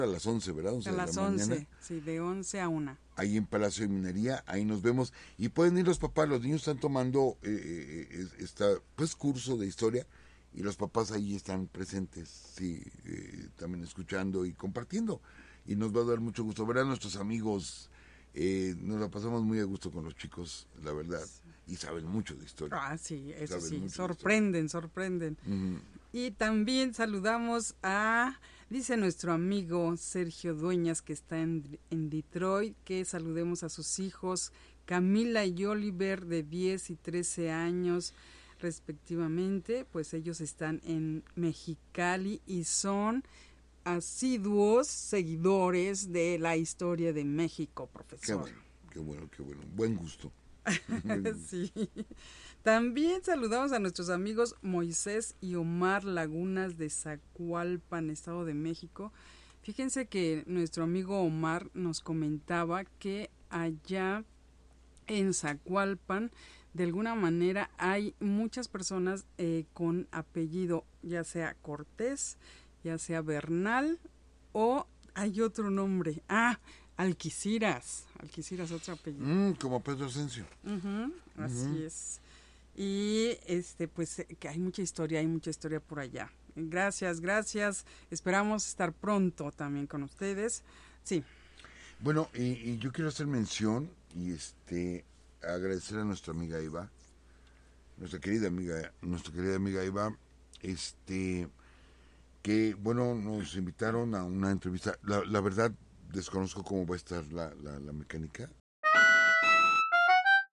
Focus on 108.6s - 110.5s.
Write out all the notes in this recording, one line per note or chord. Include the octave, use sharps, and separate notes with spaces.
D#5
E5 F#6
E6
F5
F#5
G5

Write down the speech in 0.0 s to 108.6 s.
a las 11, ¿verdad? a las 11, sí, de 11 a 1. Ahí en Palacio de Minería, ahí nos vemos y pueden ir los papás, los niños están tomando eh, eh, esta pues curso de historia y los papás ahí están presentes, sí, también escuchando y compartiendo y nos va a dar mucho gusto ver a nuestros amigos eh, nos la pasamos muy a gusto con los chicos, la verdad, y saben mucho de historia. Ah, sí, eso sí, sorprenden, sorprenden. Y también saludamos a, dice nuestro amigo Sergio Dueñas, que está en, en Detroit, que saludemos a sus hijos, Camila y Oliver, de 10 y 13 años respectivamente, pues ellos están en Mexicali y son asiduos seguidores de la historia de México, profesor. Qué bueno, qué bueno, qué bueno. Buen gusto. sí. También saludamos a nuestros amigos Moisés y Omar Lagunas de Zacualpan, Estado de México. Fíjense que nuestro amigo Omar nos comentaba que allá en Zacualpan, de alguna manera, hay muchas personas eh, con apellido, ya sea Cortés, ya sea Bernal o hay otro nombre. Ah, Alquiciras. Alquiciras, otro apellido. Mm, como Pedro Asensio. así es. Y este, pues eh, que hay mucha historia, hay mucha historia por allá. Gracias, gracias. Esperamos estar pronto también con ustedes. Sí. Bueno, y, y yo quiero hacer mención y este agradecer a nuestra amiga Eva, nuestra querida amiga, nuestra querida amiga Eva, este que, bueno, nos invitaron a una entrevista. La, verdad, desconozco cómo va a estar la, la, mecánica.